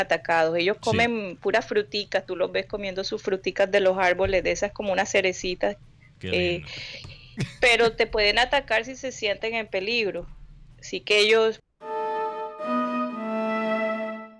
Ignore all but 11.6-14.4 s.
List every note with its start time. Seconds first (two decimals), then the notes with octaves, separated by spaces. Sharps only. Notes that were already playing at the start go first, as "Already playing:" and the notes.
11.84 A4 D#5
12.61 B3 D#5
13.14 A3 E5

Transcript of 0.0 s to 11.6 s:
atacados. Ellos Sí. comen puras fruticas. Tú los ves comiendo sus fruticas de los árboles, de esas como unas cerecitas. Eh, pero te pueden atacar si se sienten en peligro. Así que ellos